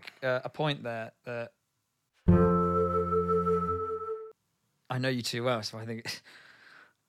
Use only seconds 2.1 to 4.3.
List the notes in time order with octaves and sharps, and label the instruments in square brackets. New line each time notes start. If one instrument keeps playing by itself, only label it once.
[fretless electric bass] F2 F3 [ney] A4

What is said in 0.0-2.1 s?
uh, a point there that